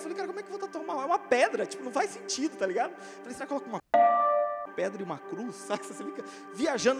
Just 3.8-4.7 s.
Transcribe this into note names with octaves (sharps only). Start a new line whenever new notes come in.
D5 F5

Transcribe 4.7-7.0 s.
pedra e uma cruz? Sabe? Você fica viajando